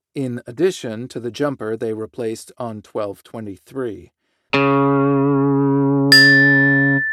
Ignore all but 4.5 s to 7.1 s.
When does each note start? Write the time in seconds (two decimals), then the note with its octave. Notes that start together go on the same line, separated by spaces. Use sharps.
4.54 C#3
6.12 A6